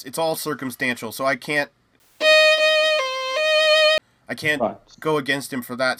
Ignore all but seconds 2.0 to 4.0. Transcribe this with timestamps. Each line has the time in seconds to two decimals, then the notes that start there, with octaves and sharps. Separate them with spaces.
2.22 D#5
2.60 D#5
2.99 C5
3.37 D#5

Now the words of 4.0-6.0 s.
I can't Right. go against him for that.